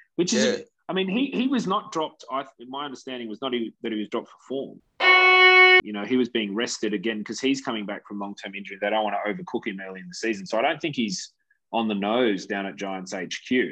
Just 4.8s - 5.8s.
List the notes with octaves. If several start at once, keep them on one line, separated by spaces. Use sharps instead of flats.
F#4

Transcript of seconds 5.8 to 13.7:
You know, he was being rested again because he's coming back from long term injury. They don't want to overcook him early in the season, so I don't think he's on the nose down at Giants HQ.